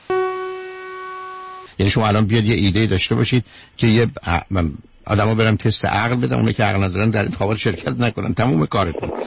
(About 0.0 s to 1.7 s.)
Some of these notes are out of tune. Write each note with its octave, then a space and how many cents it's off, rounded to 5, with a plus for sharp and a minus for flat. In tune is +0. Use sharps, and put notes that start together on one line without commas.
F#4 +15